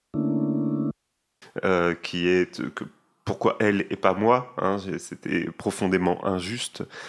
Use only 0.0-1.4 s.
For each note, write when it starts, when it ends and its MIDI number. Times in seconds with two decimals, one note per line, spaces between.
0.14 0.91 50
0.14 0.91 57
0.14 0.91 58
0.14 0.91 61
0.14 0.91 62
0.14 0.91 64